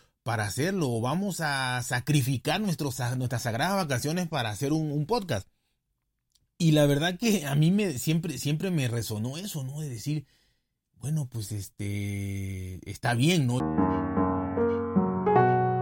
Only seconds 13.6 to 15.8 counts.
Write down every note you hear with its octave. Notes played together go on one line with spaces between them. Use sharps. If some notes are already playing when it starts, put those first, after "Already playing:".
Already playing: D#2
F#2
F#2
A#3
F#3
G#4
B2 F#4